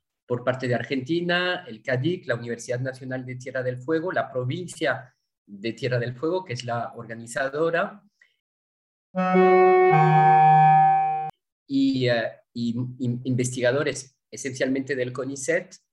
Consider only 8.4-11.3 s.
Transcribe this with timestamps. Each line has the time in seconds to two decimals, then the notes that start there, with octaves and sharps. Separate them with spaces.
9.16 F#3
9.35 F#4
9.91 D#3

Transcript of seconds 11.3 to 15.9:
y, eh, investigadores esencialmente del CONICET,